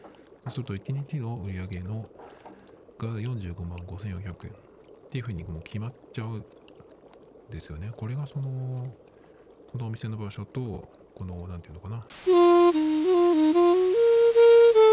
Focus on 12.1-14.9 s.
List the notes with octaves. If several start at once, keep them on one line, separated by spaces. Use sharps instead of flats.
F#4
F4
D#4
F#4
F4
D#4
F4
F#4
A#4
A#4
A4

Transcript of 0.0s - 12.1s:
そうすると1日の売り上げの が45万5400円。っていうふうにもう決まっちゃうんですよね。これがそのこのお店の場所とこの何ていうのかな。